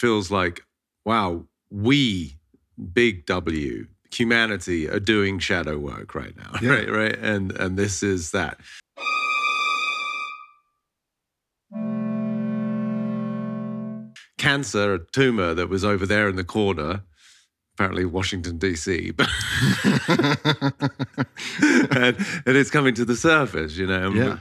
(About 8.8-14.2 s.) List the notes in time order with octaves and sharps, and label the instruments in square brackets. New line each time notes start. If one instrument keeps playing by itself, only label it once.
[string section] D6 D#6
[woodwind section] C3 F3 G3 A3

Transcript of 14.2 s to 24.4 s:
cancer, a tumor that was over there in the corner, apparently Washington, DC. and, and it's coming to the surface, you know, Yeah.